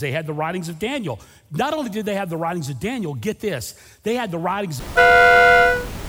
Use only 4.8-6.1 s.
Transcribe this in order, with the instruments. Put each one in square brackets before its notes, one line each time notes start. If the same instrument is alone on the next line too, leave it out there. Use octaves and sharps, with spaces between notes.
[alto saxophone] B4 [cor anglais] F5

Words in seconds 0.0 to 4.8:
They had the writings of Daniel. Not only did they have the writings of Daniel, get this, they had the writings